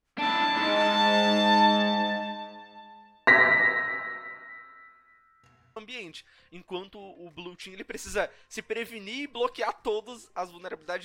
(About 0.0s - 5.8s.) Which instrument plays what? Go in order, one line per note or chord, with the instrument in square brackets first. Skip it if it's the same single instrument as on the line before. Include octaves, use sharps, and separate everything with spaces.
[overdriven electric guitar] D4 E4 [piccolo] A5
[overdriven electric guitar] G#2 G#3
[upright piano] A#6 B6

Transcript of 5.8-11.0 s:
ambiente, enquanto o Blue Team ele precisa se prevenir e bloquear todas as vulnerabilidades